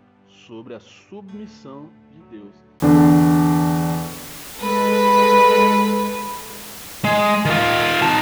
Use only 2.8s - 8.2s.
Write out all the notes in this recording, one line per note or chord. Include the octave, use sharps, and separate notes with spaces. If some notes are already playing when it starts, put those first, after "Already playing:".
E2 D3 D4
G#3 A4 B4
G#3
D#3 F4
D#4 A5